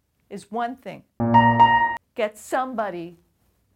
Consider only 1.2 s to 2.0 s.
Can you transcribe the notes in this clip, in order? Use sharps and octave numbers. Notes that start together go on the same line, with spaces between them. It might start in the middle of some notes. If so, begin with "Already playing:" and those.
Already playing: A#2
A#5
A#5